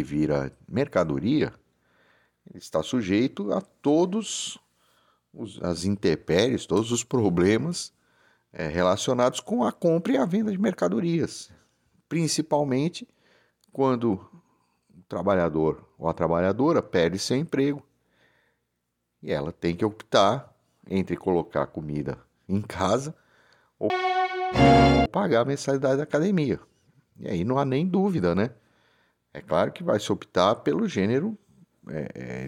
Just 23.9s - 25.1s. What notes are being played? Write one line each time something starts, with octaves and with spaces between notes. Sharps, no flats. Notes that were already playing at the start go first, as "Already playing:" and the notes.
Already playing: F#4
C#2 B2 A#3 C#4 F5